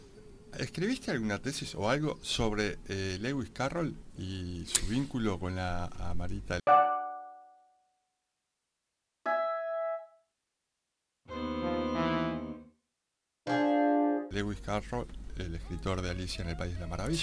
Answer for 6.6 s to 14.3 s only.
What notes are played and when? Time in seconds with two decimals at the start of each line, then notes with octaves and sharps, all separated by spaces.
6.67 D5 F#5
9.26 E5 G#5
11.28 D#2 B3 C5
11.62 F3
11.95 E3
13.47 F3 D4 G#4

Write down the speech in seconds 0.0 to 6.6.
¿Escribiste alguna tesis o algo sobre eh, Lewis Carroll y su vínculo con la Amarita